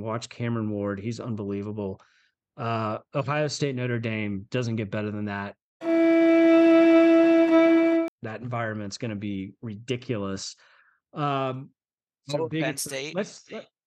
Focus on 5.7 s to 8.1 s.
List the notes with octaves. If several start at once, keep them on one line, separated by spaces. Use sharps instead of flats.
E4
E4